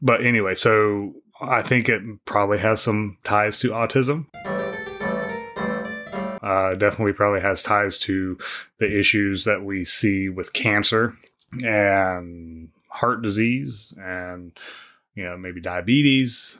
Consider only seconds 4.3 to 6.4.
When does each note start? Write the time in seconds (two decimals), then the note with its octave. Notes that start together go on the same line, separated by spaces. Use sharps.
4.34 F5
4.45 A1 A2 G3 E5
4.59 G4
4.73 A4
4.86 G4
5.00 A1 A2 G3 A4
5.22 A4
5.29 A#4
5.56 A1 A2 G3 C5
5.85 D5
6.07 E5
6.12 A2 G3 F5